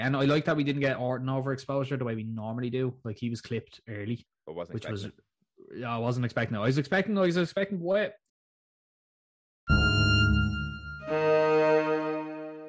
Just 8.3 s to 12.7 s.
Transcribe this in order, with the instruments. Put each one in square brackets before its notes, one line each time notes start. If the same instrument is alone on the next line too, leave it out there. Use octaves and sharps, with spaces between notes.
[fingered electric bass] D2 G#2 [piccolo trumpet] F6
[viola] D#3 D#5